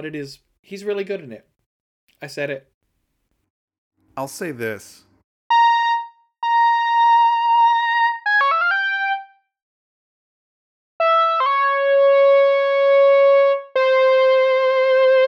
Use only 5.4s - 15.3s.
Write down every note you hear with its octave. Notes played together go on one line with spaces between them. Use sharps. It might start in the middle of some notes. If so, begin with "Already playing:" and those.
A#5
A#5
G#5
C#5
E5
F5
G5
E5
C5
C#5
C5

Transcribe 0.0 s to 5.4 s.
it is. He's really good in it. I said it. I'll say this